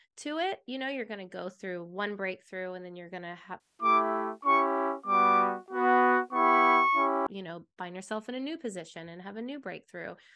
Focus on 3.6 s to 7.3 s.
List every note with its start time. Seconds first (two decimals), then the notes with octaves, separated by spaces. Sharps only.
3.81 A3 E4 G4 D6
4.44 C#4 E4 G4 C#6
5.06 G3 B3 F#4 D6
5.70 B3 F#4
6.32 B3 E4 G4 C#6
6.95 C#4 E4 G4